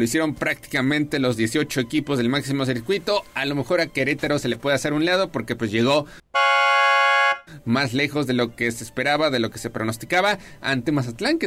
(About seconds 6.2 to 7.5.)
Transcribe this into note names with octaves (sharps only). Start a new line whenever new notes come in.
C#5 F5 G#5 C#6 F#6